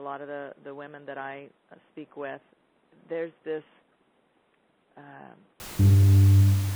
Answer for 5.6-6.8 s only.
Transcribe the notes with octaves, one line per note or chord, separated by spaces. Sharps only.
G2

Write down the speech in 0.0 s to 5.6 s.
lot of the the women that I speak with. There's this. Um,